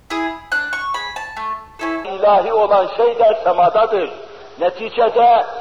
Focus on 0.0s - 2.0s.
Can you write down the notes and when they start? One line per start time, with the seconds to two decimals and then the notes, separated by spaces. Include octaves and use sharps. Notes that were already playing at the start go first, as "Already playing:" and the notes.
0.10 E4 G#4
0.52 D4 F#6
0.73 C#6
0.94 G#4 B5
1.16 A5
1.37 A3
1.79 C#4 E4 A4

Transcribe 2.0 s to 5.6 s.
ilahi olan şey de semadadır. Neticede